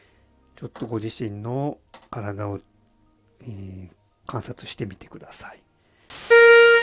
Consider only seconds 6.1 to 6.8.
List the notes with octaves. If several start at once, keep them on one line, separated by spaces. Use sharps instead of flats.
A#4